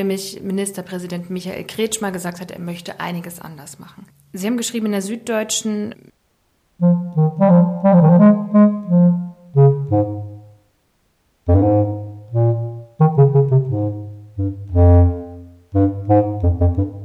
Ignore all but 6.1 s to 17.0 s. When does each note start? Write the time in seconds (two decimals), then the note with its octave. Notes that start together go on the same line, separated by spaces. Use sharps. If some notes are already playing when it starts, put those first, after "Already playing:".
6.82 F3
7.16 D#3
7.40 G3
7.49 F3
7.84 G3
7.93 F3
8.02 D#3
8.10 F3
8.19 G#3
8.54 G#3
8.87 F3
9.56 C#3
9.91 G#2
11.48 F2
11.55 G2
11.62 G#2
12.31 A#2
13.00 D#3
13.17 C#3
13.34 C#3
13.51 C3
13.69 G#2
14.38 G2
14.72 F2
15.75 G2
16.09 G#2
16.43 F2
16.60 F2
16.77 G2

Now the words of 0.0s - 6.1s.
Ministerpräsident Michael Kretschmer gesagt hat, er möchte einiges anders machen. Sie haben geschrieben in der Süddeutschen,